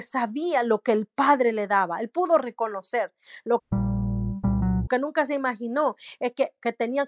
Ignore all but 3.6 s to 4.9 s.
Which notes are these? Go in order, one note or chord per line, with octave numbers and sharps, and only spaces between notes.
A#1 A#2 G3
C2 A#2 G3
F#3